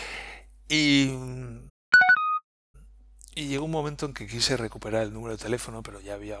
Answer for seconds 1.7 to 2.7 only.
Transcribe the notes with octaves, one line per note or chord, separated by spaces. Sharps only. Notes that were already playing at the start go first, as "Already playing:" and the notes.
F#6
F#5
F#6
D#6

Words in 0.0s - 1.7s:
Y,